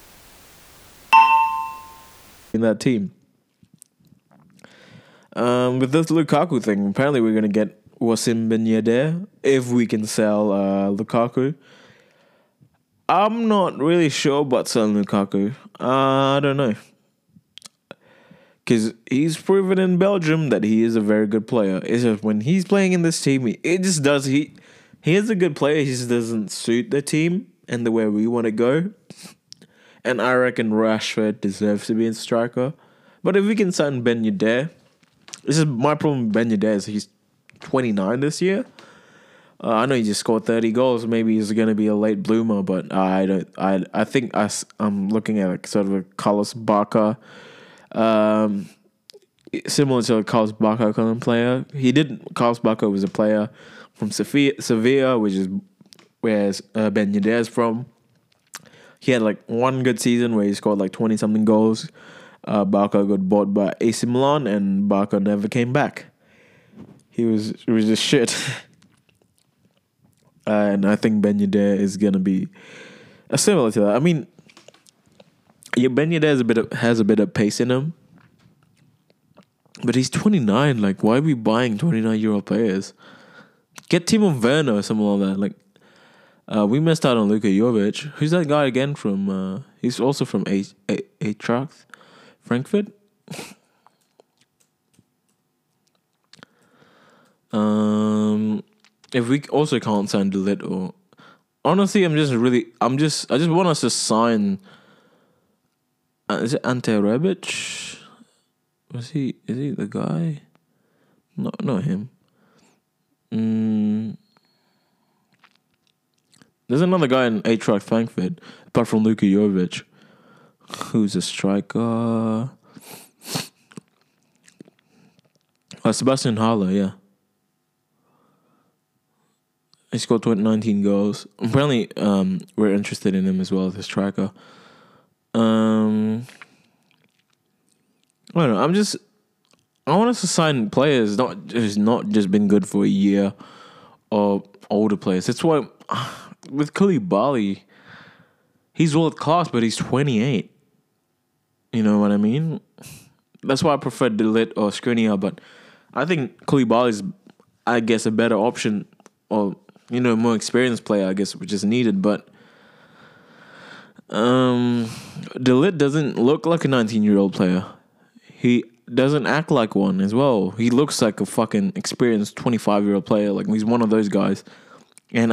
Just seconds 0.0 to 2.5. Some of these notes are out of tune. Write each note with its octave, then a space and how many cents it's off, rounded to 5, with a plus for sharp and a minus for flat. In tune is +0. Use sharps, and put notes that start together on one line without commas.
A5 +40 C6 +0